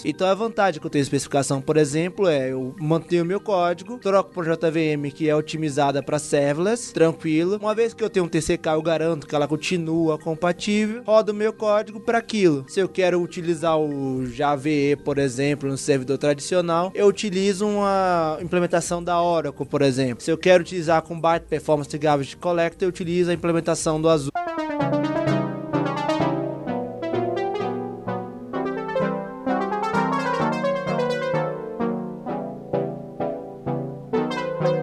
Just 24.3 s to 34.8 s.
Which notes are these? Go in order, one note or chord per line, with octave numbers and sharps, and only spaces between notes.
F4
E4
D#4
D4
C#3 E3 G3 C#4
D4
D#4
E4
C#3 E3 G3 D#4
C#3 E3 G3 D4
C#4
D4
D#4
C#3 E3 G3 E4
A#2 F#3 B3
E4
A#2 F#3 B3 F4
G4
G#4
A#2 F#3 B3 G4
A#2 F#3 B3
E3 G3 C4 F#4
G4
A4
A4
C5
E3 G3 C4 B4
E3 G3 C4 F#4
G4
G#4
A4
E3 G3 C4 A#4
C#5
C5
B4
A#4
D#3 F#3 A#3 A4
C5
C#5
C5
D#3 F#3 A#3 C5
B4
B4
C5
D#3 F#3 A#3 A4
D#3 F#3 A#3
C#3 E3 G3 B3
C#3 E3 G3 B3
C#3 E3 G3 B3
C#3 E3 G3 B3
D#3 F#3 B3 A4
C5
B4
D#3 F#3 B3 C5